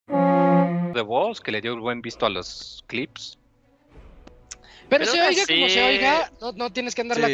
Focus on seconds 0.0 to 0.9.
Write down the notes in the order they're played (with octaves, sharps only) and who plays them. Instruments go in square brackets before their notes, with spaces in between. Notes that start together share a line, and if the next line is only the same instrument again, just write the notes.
[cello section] F3 [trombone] C#4